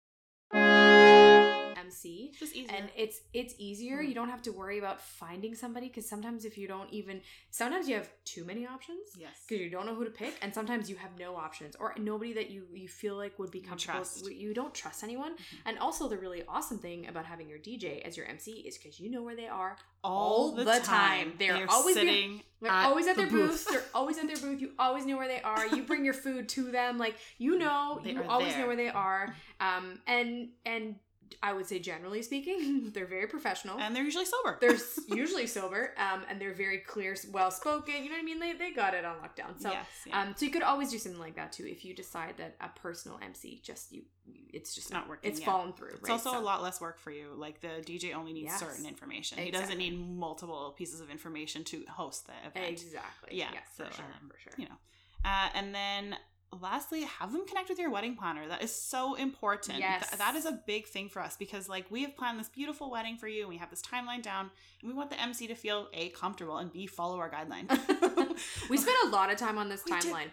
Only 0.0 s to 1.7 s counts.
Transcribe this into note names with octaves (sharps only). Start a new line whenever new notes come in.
G#3 C#4 F4 G#4